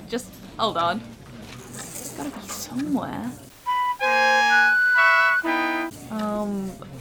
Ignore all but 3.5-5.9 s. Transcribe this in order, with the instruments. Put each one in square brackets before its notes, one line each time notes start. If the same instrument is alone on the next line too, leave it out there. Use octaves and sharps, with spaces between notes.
[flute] B5
[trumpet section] A#3 G#5 [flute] C5
[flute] F#6
[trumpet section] E5 B5 C#6
[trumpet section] B3 D#4 G5 [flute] E4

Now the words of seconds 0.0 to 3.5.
Just hold on. It's gotta be somewhere.